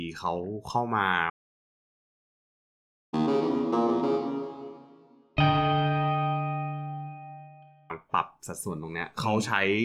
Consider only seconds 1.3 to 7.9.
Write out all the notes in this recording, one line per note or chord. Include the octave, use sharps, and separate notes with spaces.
D#2
C#3
E2
A#2
E2
C#3
D3 D#5 G5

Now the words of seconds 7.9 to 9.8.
ปรับสัดส่วนตรงเนี้ยเขาใช้